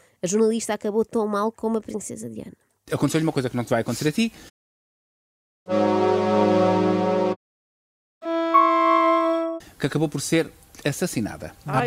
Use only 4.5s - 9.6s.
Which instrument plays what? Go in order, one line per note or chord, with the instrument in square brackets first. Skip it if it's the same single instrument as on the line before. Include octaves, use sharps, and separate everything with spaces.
[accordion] G#2 F#3
[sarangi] E4
[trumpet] C6 [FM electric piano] C#6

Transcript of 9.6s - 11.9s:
que acabou por ser assassinada à Ai.